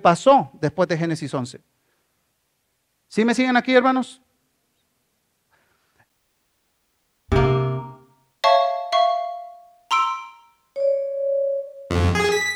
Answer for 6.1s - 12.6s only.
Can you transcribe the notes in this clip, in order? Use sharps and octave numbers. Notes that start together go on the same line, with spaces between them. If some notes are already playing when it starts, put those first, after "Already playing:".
C3 A#3 D4
C#5 E5 F5 A5 C#6
E5 F5 C#6
A#5 C6 E6 D7
C#5 D5
F2
G#4
B6